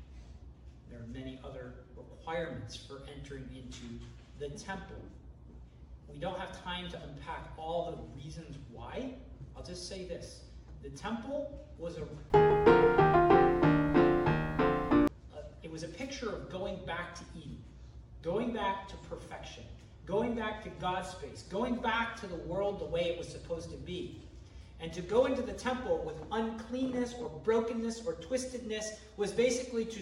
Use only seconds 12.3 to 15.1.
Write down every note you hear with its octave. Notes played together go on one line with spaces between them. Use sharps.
D#2 G#4
G#4
D3 F3 C4 F4 A#4
A#4
D#2 G4
F4
D3 F3 C4 F4 G4
D#2 D4
D3 F3 C4 F4
D#2
D3 F3 C4 F4
A#2 D4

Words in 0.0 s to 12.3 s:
There are many other requirements for entering into the temple. We don't have time to unpack all the reasons why. I'll just say this the temple was a,